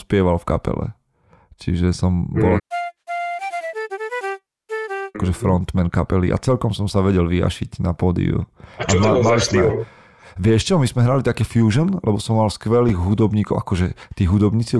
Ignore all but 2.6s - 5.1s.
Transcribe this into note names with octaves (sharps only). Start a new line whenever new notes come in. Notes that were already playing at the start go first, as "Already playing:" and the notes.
F5
F5
G5
F5
E5
A4
G4
A4
B4
G4
A4
G4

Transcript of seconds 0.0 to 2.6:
spieval v kapele. Čiže som bol mm.